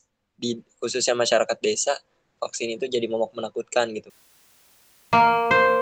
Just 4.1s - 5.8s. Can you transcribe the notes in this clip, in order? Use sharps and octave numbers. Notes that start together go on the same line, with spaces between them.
A#3
C5